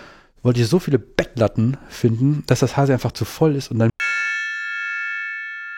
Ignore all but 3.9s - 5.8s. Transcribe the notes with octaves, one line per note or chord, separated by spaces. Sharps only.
F6 G#6 A6 C#7 E7